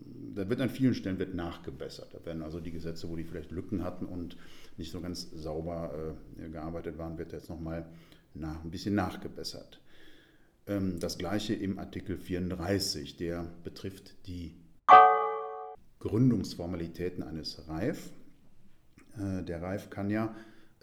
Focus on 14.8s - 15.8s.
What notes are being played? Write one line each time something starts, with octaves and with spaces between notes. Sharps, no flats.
A4 C#5 F#5 G#5 C#6 D6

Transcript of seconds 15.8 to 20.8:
Gründungsformalitäten eines RAIF. Äh, der RAIF kann ja,